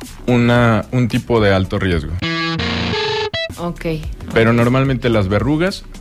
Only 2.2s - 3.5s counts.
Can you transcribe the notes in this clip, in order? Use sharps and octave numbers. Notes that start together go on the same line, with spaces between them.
E3
F2 A#3
G#4 A4
E5